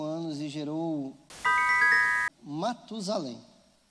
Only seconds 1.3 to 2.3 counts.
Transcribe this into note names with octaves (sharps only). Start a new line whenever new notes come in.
B5 D#6 G6 B6
C#7
B6
G#6
A#6
G#6